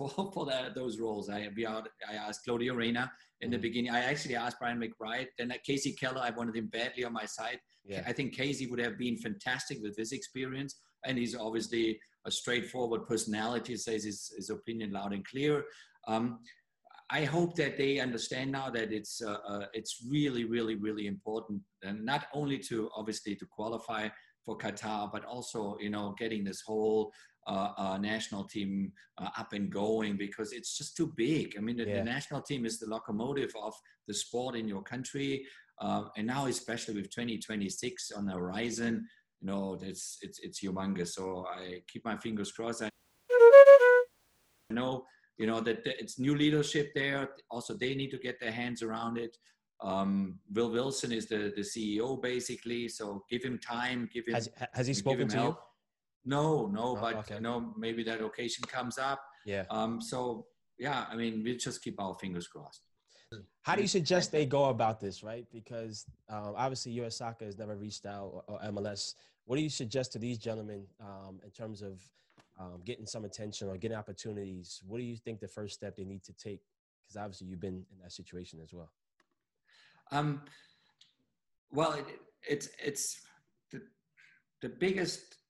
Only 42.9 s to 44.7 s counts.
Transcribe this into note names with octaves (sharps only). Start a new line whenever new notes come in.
B4
A#4
C#5
C#5
B4